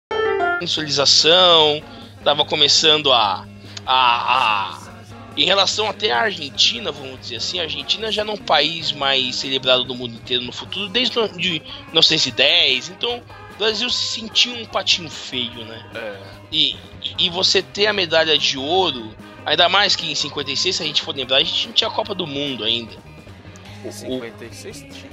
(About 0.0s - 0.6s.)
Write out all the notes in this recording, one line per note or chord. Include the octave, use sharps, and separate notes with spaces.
A4
G4
F4